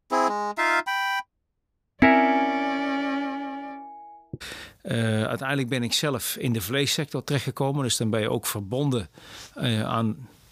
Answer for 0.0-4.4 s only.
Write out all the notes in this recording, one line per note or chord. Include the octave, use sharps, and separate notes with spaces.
C4 E4 G#4
G#3
D#4 F4 E5 F5
G5 B5
C4 C#4 E4 A#4 D5 E5 G#5 C#7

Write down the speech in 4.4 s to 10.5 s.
Uh, uiteindelijk ben ik zelf in de vleessector terechtgekomen. Dus dan ben je ook verbonden uh, aan